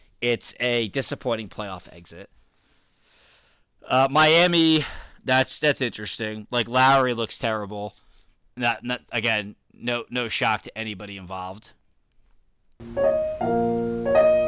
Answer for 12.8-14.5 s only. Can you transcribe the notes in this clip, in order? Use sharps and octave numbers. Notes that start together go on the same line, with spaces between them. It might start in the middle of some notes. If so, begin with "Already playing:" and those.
Already playing: A#2
C#5
D#5
A#2 F3 A#3 F5
C#5
D#5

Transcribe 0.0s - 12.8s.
It's a disappointing playoff exit. Uh, Miami, that's that's interesting. Like Lowry looks terrible. Not not again. No no shock to anybody involved.